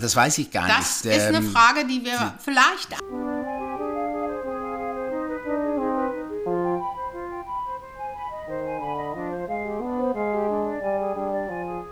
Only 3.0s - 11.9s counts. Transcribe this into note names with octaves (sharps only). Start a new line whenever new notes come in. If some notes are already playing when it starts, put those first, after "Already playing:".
Already playing: G4
B3 D4
D5
C4 G#5
G4
D4 G#4
F5
G#4
C5
C4 G#4
F5
G#4
C5
D#4
B4
D4 D#4
G#4
C4 D#4
B4
D#4
G#4
F3 F4
G5
B5
C5
F4
G5
B5
C5
C5
G#5
B5
D#5
D#3 C5
G#5
D3 B5
D#5
F3 D4
C5
G#3 F5
G4
B3 D4
C5
G#3 F5
G4
D4
D5
G3 G#5
G#4
G3 D4
D5
F3 G#5
G#4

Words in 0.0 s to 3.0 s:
das weiß ich gar Das nicht. ist eine Ähm, Frage, die wir vielleicht